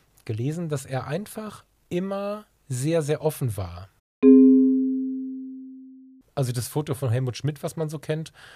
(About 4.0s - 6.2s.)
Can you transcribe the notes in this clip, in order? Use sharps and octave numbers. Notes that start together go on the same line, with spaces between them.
C4 G#4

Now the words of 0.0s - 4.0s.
gelesen, dass er einfach immer sehr, sehr offen war.